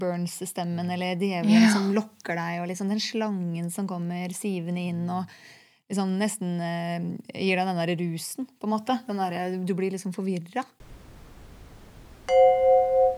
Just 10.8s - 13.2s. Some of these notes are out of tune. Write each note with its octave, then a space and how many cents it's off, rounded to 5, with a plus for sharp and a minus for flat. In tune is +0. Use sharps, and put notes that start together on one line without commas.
C5 +0 F#5 -15